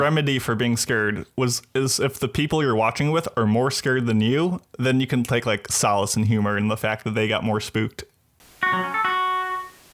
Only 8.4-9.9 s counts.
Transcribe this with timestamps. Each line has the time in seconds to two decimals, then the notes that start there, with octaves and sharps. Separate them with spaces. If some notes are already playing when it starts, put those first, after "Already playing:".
8.63 F#4
8.73 F#3
8.84 C#4
8.94 A4
9.05 F#4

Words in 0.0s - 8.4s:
remedy for being scared. Was is if the people you're watching with are more scared than you, then you can take like solace and humor in the fact that they got more spooked.